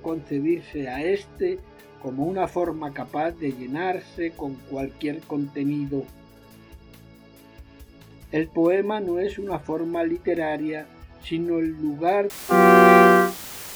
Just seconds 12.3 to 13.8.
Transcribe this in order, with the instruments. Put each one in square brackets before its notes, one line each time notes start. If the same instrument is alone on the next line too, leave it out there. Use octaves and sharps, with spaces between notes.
[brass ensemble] F#3 B3 F4 G4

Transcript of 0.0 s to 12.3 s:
concebirse a éste como una forma capaz de llenarse con cualquier contenido el poema no es una forma literaria, sino el lugar